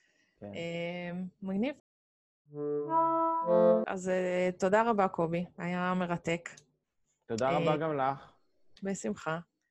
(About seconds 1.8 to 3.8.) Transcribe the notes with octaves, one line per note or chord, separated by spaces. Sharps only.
D3
E4
F3 A3